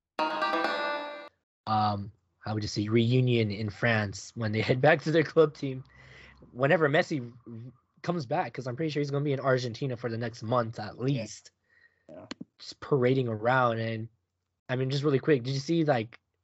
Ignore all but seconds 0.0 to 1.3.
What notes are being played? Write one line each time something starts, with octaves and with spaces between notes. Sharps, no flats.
D#3
G#3
G4
E3
D4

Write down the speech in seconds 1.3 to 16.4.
um, how would you say, reunion in France when they head back to their club team. Whenever Messi comes back, because I'm pretty sure he's going to be in Argentina for the next month at least. Yeah. Just parading around. And I mean, just really quick, did you see like